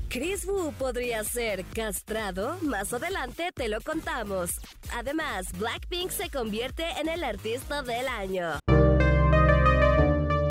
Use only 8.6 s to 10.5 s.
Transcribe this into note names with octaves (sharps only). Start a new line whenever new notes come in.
C2 C3 D#3 D5
C5
D#5
D5
D#5
D5
D#2 D3 D5
D5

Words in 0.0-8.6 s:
Chris Wu podría ser castrado, más adelante te lo contamos. Además, Blackpink se convierte en el artista del año.